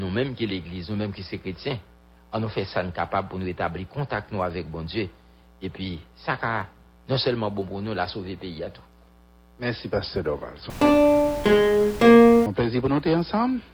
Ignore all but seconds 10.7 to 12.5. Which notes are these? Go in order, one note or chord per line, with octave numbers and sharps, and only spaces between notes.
D4
G#3
A#3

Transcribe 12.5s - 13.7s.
un plaisir pour nous ensemble.